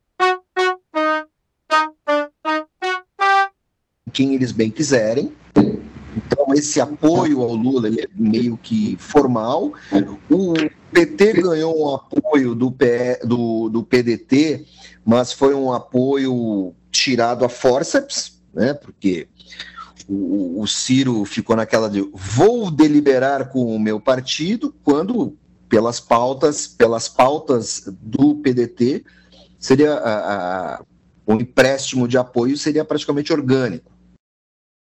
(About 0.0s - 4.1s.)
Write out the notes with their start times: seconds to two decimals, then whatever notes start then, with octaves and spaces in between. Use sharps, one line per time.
0.20 F#4
0.57 F#4
0.94 D#4
1.71 D#4
2.08 D4
2.45 D#4
2.82 F#4
3.20 G4